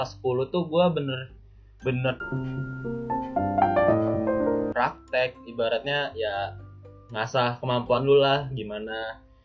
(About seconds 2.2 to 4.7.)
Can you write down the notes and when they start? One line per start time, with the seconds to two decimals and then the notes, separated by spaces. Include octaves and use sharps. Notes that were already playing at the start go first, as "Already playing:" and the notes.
Already playing: F6
2.32 C3
2.58 C3
2.84 A#3
3.10 C4 A5
3.36 G2 F5
3.58 F5
3.62 F3 G5
3.76 D5
3.88 A2 D#5
4.07 D5
4.14 A2
4.27 C5
4.40 D4
4.46 A#4